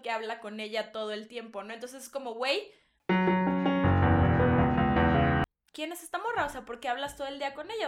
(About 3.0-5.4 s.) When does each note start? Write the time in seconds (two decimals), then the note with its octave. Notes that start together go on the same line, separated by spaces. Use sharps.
3.09 F#3
3.27 F#3
3.47 C#4
3.66 C#4
3.84 F#1
4.02 E2
4.20 E1
4.39 B3
4.58 C#2
4.77 C#2
4.96 E2
5.14 C#3